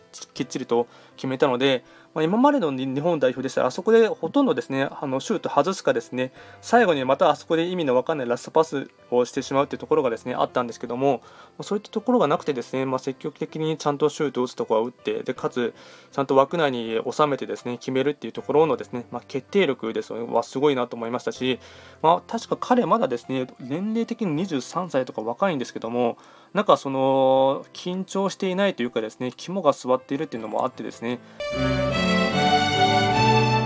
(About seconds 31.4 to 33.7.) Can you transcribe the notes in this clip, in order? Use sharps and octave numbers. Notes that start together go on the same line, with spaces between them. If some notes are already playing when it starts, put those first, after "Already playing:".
Already playing: D5
C2 C3 F#3
F#2 F#3 A3 C4 E5
G2 D3 A3 D4 F#5
A2 G3 D4
B1 B2 A3 D4 A5